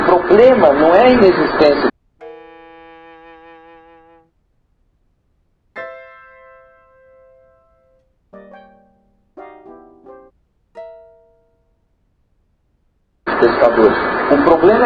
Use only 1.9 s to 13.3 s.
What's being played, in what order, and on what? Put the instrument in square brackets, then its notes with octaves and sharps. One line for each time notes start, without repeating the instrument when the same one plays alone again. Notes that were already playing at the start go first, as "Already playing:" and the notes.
[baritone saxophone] E3 [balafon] A#4 E5 F#5
[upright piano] C5 E5 E6 A6 C7
[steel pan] G3 A#3 D5 D#5
C#5 G5
D#4 F#4 G4 D5 D#5 F5
B3 E4 G4
C#4 G4 C5
[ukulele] A#4 E5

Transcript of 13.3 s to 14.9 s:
de pescadores, o problema